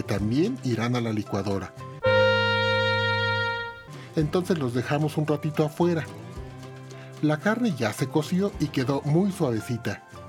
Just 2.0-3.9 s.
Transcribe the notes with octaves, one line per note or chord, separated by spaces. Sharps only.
G#2 A#4 C5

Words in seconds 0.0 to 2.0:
también irán a la licuadora.